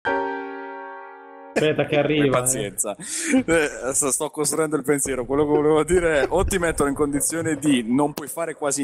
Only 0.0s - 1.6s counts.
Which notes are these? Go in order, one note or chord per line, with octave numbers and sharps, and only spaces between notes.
C#4 G4 A#4 A5 G6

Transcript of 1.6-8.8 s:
Aspetta che arriva. eh. Pazienza, Eh, sto sto costruendo il pensiero. Quello che volevo dire è: o ti mettono in condizione di non puoi fare quasi